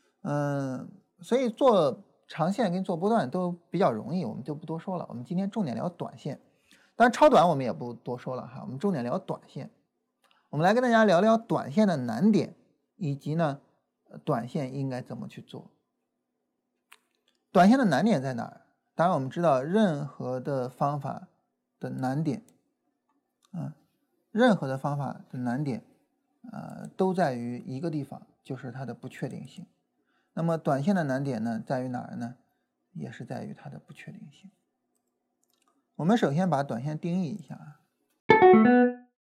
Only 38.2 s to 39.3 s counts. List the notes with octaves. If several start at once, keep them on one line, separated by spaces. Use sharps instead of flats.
A4
F#4
A3
B3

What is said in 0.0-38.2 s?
嗯，所以做长线跟做波段都比较容易，我们就不多说了。我们今天重点聊短线，当然超短我们也不多说了哈。我们重点聊短线，我们来跟大家聊聊短线的难点，以及呢，短线应该怎么去做。短线的难点在哪儿？当然，我们知道任何的方法的难点，啊，任何的方法的难点，呃，都在于一个地方，就是它的不确定性。那么，短线的难点呢，在于哪儿呢？也是在于它的不确定性。我们首先把短线定义一下啊。